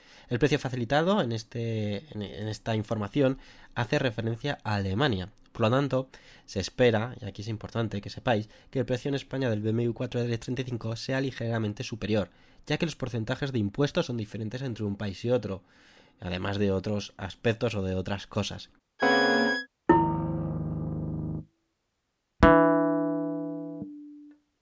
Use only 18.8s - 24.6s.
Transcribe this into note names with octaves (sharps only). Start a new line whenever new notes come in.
C#3 A#3 C4 B4 F#5 G#6
G#1 D#2 F3 E4
E3 D4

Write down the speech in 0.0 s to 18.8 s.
El precio facilitado en, este, en, esta información hace referencia a Alemania. Por lo tanto, se espera, y aquí es importante que sepáis, que el precio en España del BMW 4 de 35 sea ligeramente superior, ya que los porcentajes de impuestos son diferentes entre un país y otro, además de otros aspectos o de otras cosas.